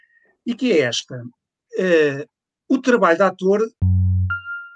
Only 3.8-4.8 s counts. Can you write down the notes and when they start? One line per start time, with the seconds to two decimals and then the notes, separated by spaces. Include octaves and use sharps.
3.82 F#2
4.30 F6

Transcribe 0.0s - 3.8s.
e que é esta. Uh, o trabalho de ator